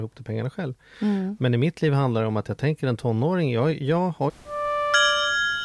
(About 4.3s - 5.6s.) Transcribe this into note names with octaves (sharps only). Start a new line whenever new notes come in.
D5
F6 G#6 F#7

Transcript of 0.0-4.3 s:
ihop de pengarna själv. Mm. Men i mitt liv handlar det om att jag tänker en tonåring, jag, jag har